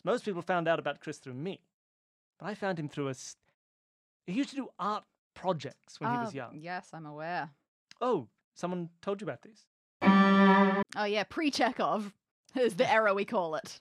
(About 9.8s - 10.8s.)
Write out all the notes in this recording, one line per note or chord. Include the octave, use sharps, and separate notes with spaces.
G3